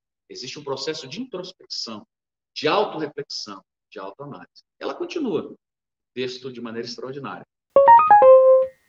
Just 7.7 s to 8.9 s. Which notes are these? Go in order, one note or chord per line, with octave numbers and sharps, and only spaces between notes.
C#5
A#5
D#6
G#5
C5